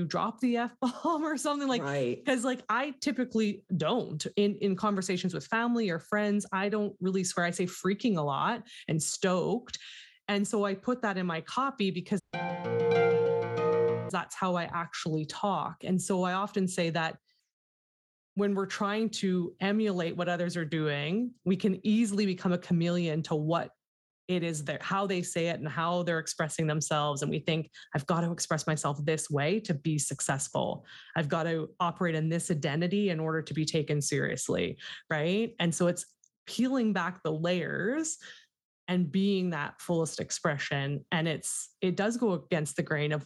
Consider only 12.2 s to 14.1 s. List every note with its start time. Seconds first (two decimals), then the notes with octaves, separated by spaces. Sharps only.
12.33 F3 G5
12.49 F3
12.64 A#2
12.80 F3
12.91 F3 F5 G5
13.11 F3
13.26 F3
13.42 A#2
13.57 F3 D#5
13.72 A#2
13.88 A#2